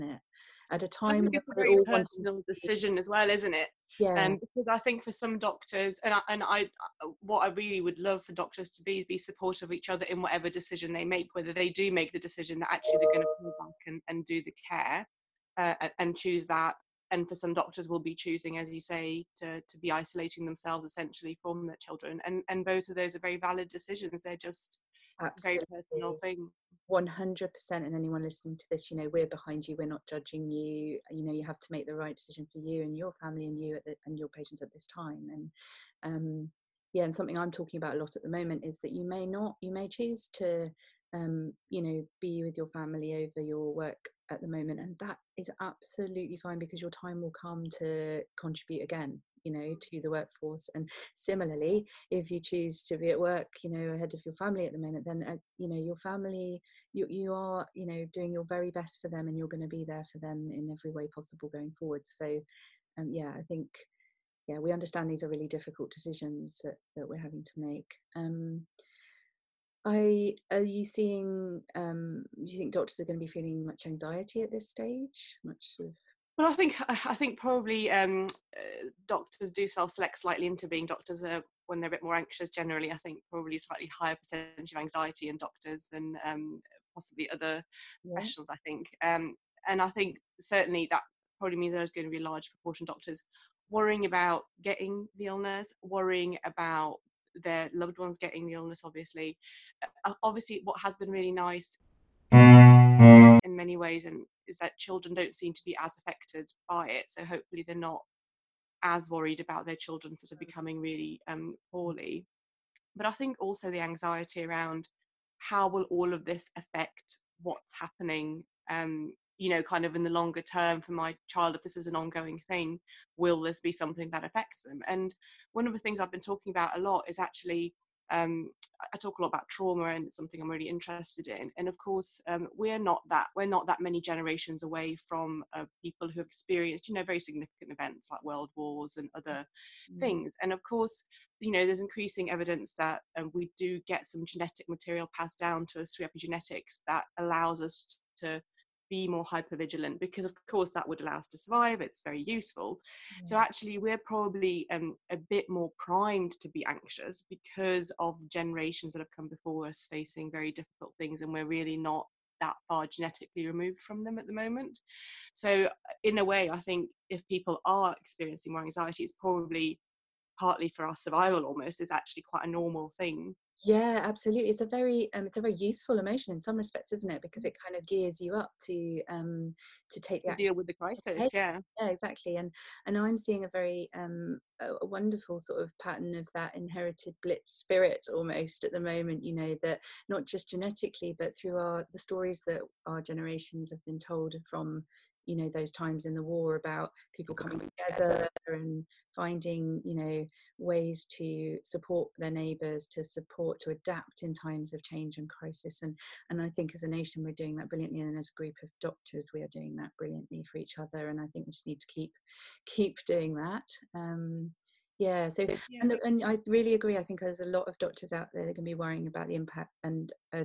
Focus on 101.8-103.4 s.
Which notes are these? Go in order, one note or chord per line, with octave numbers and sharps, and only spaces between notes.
B2
A#2